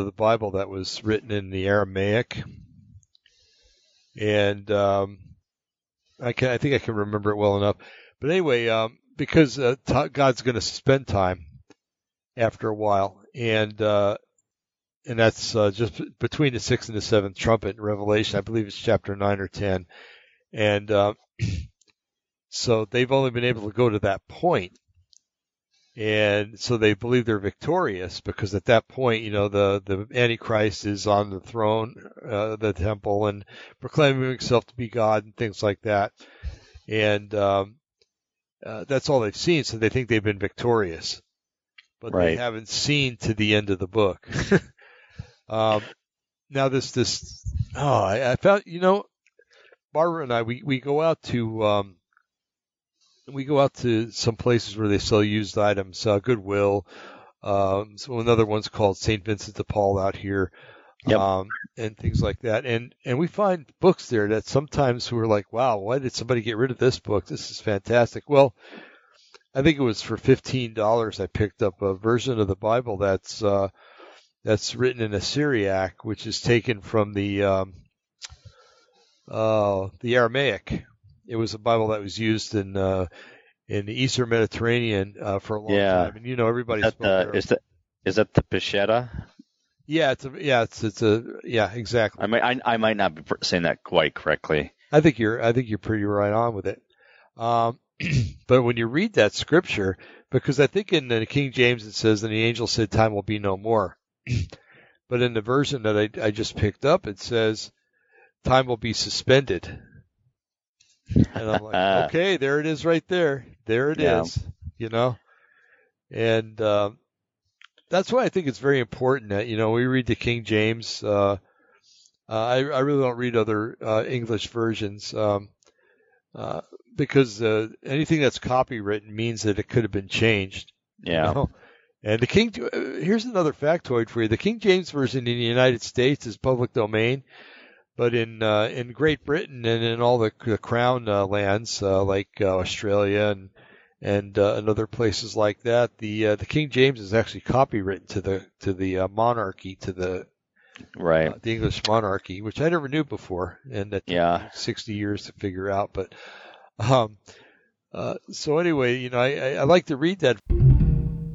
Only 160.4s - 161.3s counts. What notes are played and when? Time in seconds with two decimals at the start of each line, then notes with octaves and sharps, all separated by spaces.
160.50 F4
160.60 C3
160.70 D4
160.80 D#3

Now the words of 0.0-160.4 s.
the Bible that was written in the Aramaic, and um, I can I think I can remember it well enough. But anyway, um, because uh, t- God's going to suspend time after a while, and uh, and that's uh, just between the sixth and the seventh trumpet in Revelation. I believe it's chapter nine or ten, and uh, so they've only been able to go to that point, and so they believe they're victorious because at that point, you know, the the Antichrist is on the throne, uh, the temple, and proclaiming himself to be God and things like that, and um, uh, that's all they've seen. So they think they've been victorious, but they haven't seen to the end of the book. um, now this this oh I, I found you know Barbara and I we we go out to um, we go out to some places where they sell used items, uh, Goodwill. Um, so another one's called St. Vincent de Paul out here, Yep. um, and things like that. And and we find books there that sometimes we're like, wow, why did somebody get rid of this book? This is fantastic. Well, I think it was for fifteen dollars. I picked up a version of the Bible that's uh, that's written in a Syriac, which is taken from the um, uh, the Aramaic. It was a Bible that was used in uh, in the Eastern Mediterranean uh, for a long Yeah. time, and you know everybody Is that spoke the, is that is that the Peshitta? Yeah, it's a, yeah, it's it's a yeah, exactly. I might I, I might not be saying that quite correctly. I think you're I think you're pretty right on with it. Um, but when you read that scripture, because I think in the King James it says, "And the angel said, Time will be no more." but in the version that I, I just picked up, it says, "Time will be suspended." And I'm like, okay, there it is, right there. There it is. Yeah. You know, and um, that's why I think it's very important that you know we read the King James. Uh, uh, I, I really don't read other uh, English versions um, uh, because uh, anything that's copywritten means that it could have been changed. you Yeah. know? And the King, uh, here's another factoid for you: the King James version in the United States is public domain, but in uh, in Great Britain and in all the, the Crown uh, lands uh, like uh, Australia and and uh, and other places like that, the uh, the King James is actually copywritten to the to the uh, monarchy to the Right. uh, the English monarchy, which I never knew before, and that took Yeah. 60 years to figure out. But um, uh, so anyway, you know, I, I, I like to read that